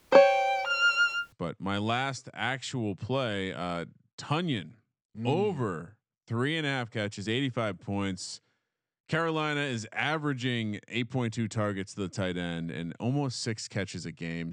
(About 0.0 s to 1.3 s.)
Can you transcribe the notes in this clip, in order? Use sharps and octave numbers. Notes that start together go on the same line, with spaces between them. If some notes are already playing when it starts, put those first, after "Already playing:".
C5 C#5 G5
F6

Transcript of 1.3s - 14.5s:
but my last actual play, uh, Tonyan over three and a half catches, 85 points. Carolina is averaging 8.2 targets to the tight end and almost six catches a game.